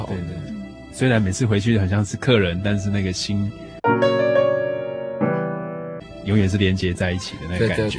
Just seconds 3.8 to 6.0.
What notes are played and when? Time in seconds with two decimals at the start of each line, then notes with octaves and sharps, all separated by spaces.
3.84 A#2 F#3 C#4 A#4
4.02 C#5
4.19 D5
4.35 C#5
5.21 E3 G3 B3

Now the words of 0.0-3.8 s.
对对，虽然每次回去好像是客人，但是那个心